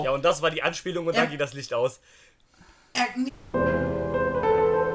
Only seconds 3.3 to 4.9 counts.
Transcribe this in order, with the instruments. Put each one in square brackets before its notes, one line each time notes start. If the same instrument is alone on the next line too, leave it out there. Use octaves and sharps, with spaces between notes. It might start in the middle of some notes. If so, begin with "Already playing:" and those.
[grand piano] E2 C3 G#3 B3 [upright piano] C5
[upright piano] C5
B4
A4
A4
C5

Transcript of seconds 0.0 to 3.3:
Ja, und das war die Anspielung und Ja. dann ging das Licht aus. Er,